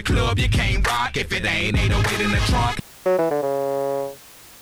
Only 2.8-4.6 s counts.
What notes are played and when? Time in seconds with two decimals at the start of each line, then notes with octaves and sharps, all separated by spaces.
3.06 F#3
3.18 E3
3.31 D3
3.42 C#3